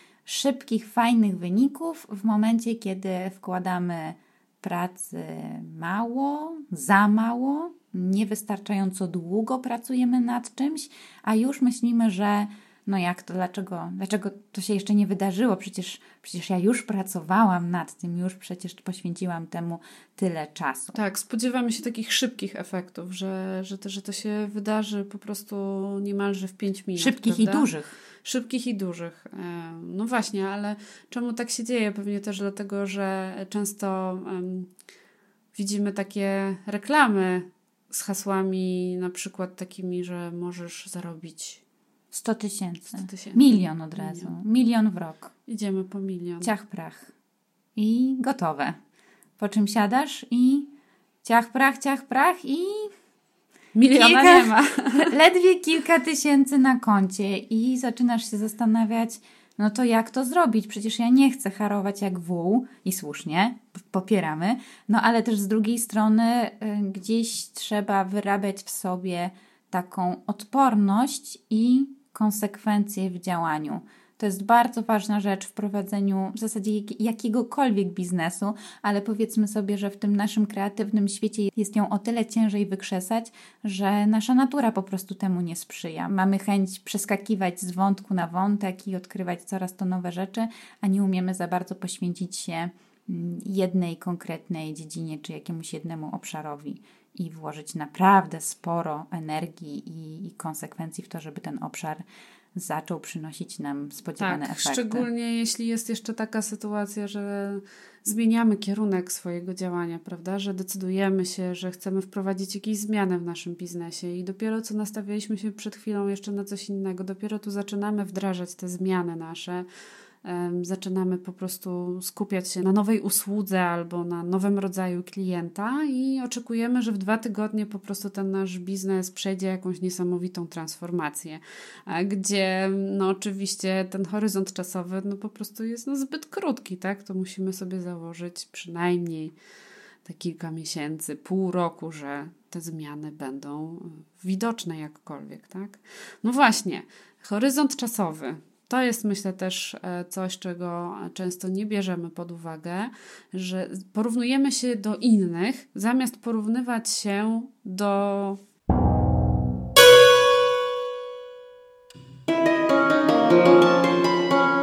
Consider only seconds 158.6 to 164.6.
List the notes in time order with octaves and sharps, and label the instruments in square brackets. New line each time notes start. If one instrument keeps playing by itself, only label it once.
[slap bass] B1 E2 G#2
[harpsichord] B4 C#5
[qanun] E4
D#5
C#4
D#4
A#3
F3
C#4
A5
C5
B5
C#4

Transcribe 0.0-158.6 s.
szybkich, fajnych wyników w momencie, kiedy wkładamy pracy mało, za mało, niewystarczająco długo pracujemy nad czymś, a już myślimy, że no jak to, dlaczego, dlaczego to się jeszcze nie wydarzyło? Przecież, przecież ja już pracowałam nad tym, już przecież poświęciłam temu tyle czasu. Tak, spodziewamy się takich szybkich efektów, że, że, to, że to się wydarzy po prostu niemalże w pięć minut. Szybkich prawda? i dużych. Szybkich i dużych. E, no właśnie, ale czemu tak się dzieje? Pewnie też dlatego, że często um, widzimy takie reklamy z hasłami na przykład takimi, że możesz zarobić 100 tysięcy. Milion od razu. Milion. Milion w rok. Idziemy po milion. Ciach prach. I gotowe. Po czym siadasz i ciach prach, ciach prach i Miliona kilka, nie ma. ledwie kilka tysięcy na koncie i zaczynasz się zastanawiać, no to jak to zrobić? Przecież ja nie chcę harować jak wół i słusznie, popieramy, no ale też z drugiej strony y, gdzieś trzeba wyrabiać w sobie taką odporność i konsekwencje w działaniu. To jest bardzo ważna rzecz w prowadzeniu w zasadzie jakiegokolwiek biznesu, ale powiedzmy sobie, że w tym naszym kreatywnym świecie jest ją o tyle ciężej wykrzesać, że nasza natura po prostu temu nie sprzyja. Mamy chęć przeskakiwać z wątku na wątek i odkrywać coraz to nowe rzeczy, a nie umiemy za bardzo poświęcić się mm, jednej konkretnej dziedzinie czy jakiemuś jednemu obszarowi i włożyć naprawdę sporo energii i, i konsekwencji w to, żeby ten obszar zaczął przynosić nam spodziewane tak, efekty. Szczególnie jeśli jest jeszcze taka sytuacja, że zmieniamy kierunek swojego działania, prawda? Że decydujemy się, że chcemy wprowadzić jakieś zmiany w naszym biznesie i dopiero co nastawialiśmy się przed chwilą jeszcze na coś innego, dopiero tu zaczynamy wdrażać te zmiany nasze zaczynamy po prostu skupiać się na nowej usłudze albo na nowym rodzaju klienta i oczekujemy, że w dwa tygodnie po prostu ten nasz biznes przejdzie jakąś niesamowitą transformację, gdzie no oczywiście ten horyzont czasowy no po prostu jest no zbyt krótki, tak? To musimy sobie założyć przynajmniej te kilka miesięcy, pół roku, że te zmiany będą widoczne jakkolwiek, tak? No właśnie, horyzont czasowy to jest, myślę, też e, coś, czego często nie bierzemy pod uwagę, że porównujemy się do innych, zamiast porównywać się do